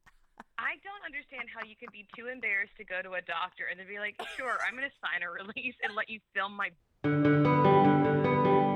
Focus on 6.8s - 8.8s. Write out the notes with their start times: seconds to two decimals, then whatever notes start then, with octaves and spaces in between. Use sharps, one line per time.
7.04 D3
7.25 D3
7.45 B3
7.64 G3
7.85 D3
8.05 D3
8.24 B3
8.45 G3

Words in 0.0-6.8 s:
I don't understand how you can be too embarrassed to go to a doctor and then be like, sure, I'm going to sign a release and let you film my